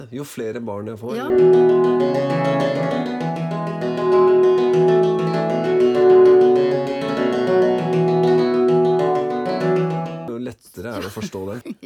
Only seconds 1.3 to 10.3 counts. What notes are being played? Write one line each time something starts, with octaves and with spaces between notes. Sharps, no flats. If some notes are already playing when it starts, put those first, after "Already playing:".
Already playing: B2 A3 D4 A4
E3
B3
G#3
B3
C#3
C#3
E3 E4
A3 C#4
C#3 D4
E3 D4
C#4
B3 D4
B3
E3
E3
G#3
G#3
B2
G#3
G#3 E4
G#3
B2
B3
E3
A3
A3
E3
E4
A3 D4
B2
A3 F#4
B2
D3 D4
G#3
D3
B3
C#3
C#3
C#3
A3
C#4
B2 D4
B2
F#3
B2
E3
E3
B3
B3 F#4
B3 E4
B3
E3
B3
D3
D3
B3
F#3 E4
E3 D4
E3
E3
E3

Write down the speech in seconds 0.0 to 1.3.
godt. Jo flere barn jeg får, Ja.